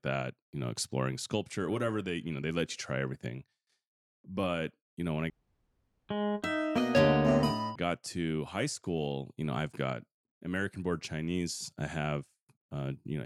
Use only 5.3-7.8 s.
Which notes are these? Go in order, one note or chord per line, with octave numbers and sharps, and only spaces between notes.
G#3
D#4 E5
B2 A#3 D4 D#4 D#5 F#5
D2 D3 G4 C#5
E2 A2 C3
A2 D#4 B5 D#6